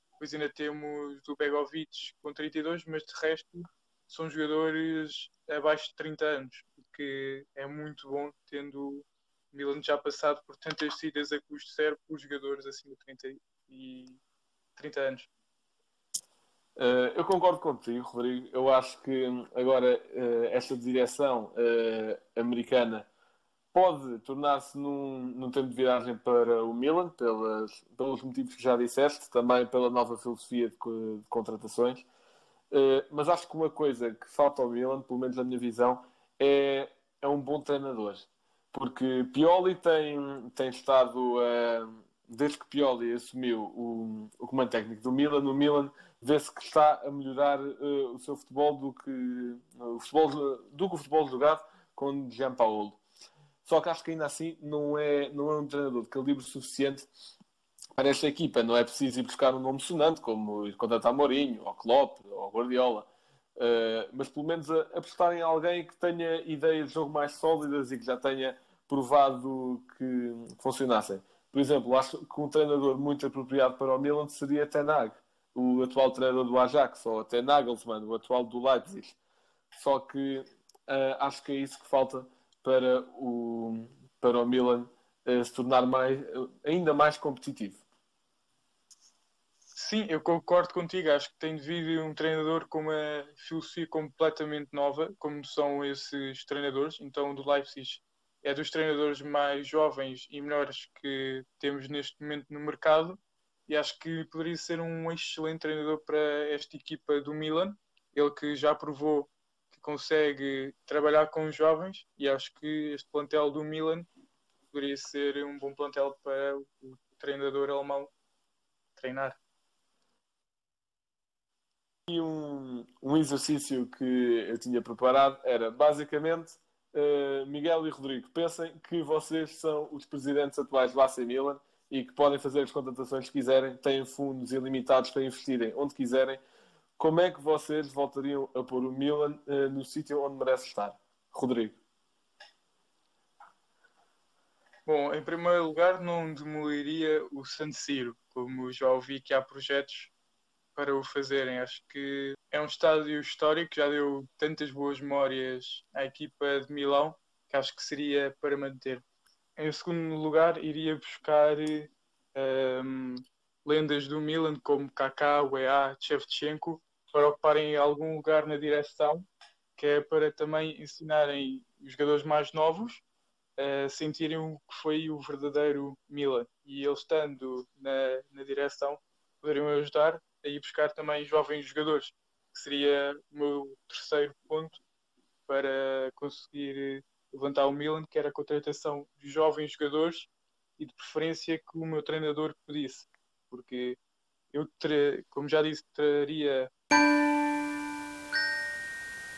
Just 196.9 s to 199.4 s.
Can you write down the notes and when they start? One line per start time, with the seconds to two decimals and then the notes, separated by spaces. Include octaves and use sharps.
196.91 D4 A5 B5 G6 D7
198.33 F#6 G6 A#6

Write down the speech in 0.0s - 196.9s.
Depois ainda temos o Begovic com 32, mas de resto são jogadores abaixo de 30 anos, o que é muito bom, tendo o Milan já passado por tantas saídas a custo zero por jogadores acima de 30 e 30 anos. Uh, eu concordo contigo, Rodrigo. Eu acho que hum, agora uh, esta direção uh, americana pode tornar-se num, num tempo de viragem para o Milan, pelas, pelos motivos que já disseste, também pela nova filosofia de, de contratações. mas acho que uma coisa que falta ao Milan, pelo menos na minha visão, é, é um bom treinador. Porque Pioli tem, tem estado desde que Pioli assumiu o, o comando técnico do Milan, no Milan vê-se que está a melhorar uh, o seu futebol do que, uh, o futebol, do que o futebol jogado com Gianpaolo. Só que acho que ainda assim não é, não é um treinador de calibre suficiente para esta equipa. Não é preciso ir buscar um nome sonante, como contratar Mourinho, ou Klopp, ou Guardiola. Uh, mas pelo menos apostar em alguém que tenha ideias de jogo mais sólidas e que já tenha provado que funcionassem. Por exemplo, acho que um treinador muito apropriado para o Milan seria Tenag, o atual treinador do Ajax, ou até Nagelsmann, o atual do Leipzig. Só que uh, acho que é isso que falta para o, para o Milan uh, se tornar mais, uh, ainda mais competitivo. Sim, eu concordo contigo. Acho que tem de vir um treinador com uma filosofia completamente nova, como são esses treinadores. Então, do Leipzig é dos treinadores mais jovens e melhores que temos neste momento no mercado e acho que poderia ser um excelente treinador para esta equipa do Milan. Ele que já provou que consegue trabalhar com os jovens e acho que este plantel do Milan poderia ser um bom plantel para o treinador alemão treinar. E um, um exercício que eu tinha preparado era basicamente uh, Miguel e Rodrigo, pensem que vocês são os presidentes atuais do AC Milan e que podem fazer as contratações que quiserem, têm fundos ilimitados para investirem onde quiserem. Como é que vocês voltariam a pôr o Milan uh, no sítio onde merece estar? Rodrigo. Bom, em primeiro lugar, não demoliria o San Siro, como já ouvi que há projetos para o fazerem. Acho que é um estádio histórico, já deu tantas boas memórias à equipa de Milão que acho que seria para manter. Em segundo lugar, iria buscar um, lendas do Milan como Kaká, UEA, Shevchenko para ocuparem algum lugar na direção, que é para também ensinarem os jogadores mais novos a sentirem o que foi o verdadeiro Milan. E eles estando na, na direção poderiam ajudar a ir buscar também jovens jogadores, que seria o meu terceiro ponto para conseguir levantar o Milan, que era a contratação de jovens jogadores e de preferência que o meu treinador pedisse, porque eu, como já disse, traria